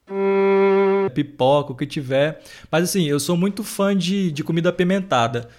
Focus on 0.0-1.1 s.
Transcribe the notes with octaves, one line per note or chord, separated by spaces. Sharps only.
G3